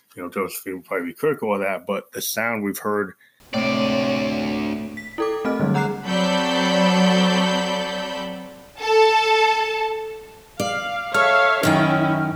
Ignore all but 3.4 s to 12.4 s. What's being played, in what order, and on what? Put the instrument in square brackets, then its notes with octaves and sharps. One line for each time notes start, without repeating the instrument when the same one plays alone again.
[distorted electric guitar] D2 D5 [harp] A2 [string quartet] C3 G#3 C#5
[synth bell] B6
E4 A4 D6
A3 C4 D#5 F6
D3 E3 F#3 G3
G#4 F#5 A#5 D6 F#6 C7
[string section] F#3 C4 A4 D5 B5 G6
A4 A5
[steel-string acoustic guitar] D5 [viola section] F5
[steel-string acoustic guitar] A4 [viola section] C#5 E5 F5 [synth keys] F6
[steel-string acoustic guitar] F#2 D#3 G5 [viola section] C#4 E4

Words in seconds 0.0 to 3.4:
you know, Josephine will probably be critical of that, but the sound we've heard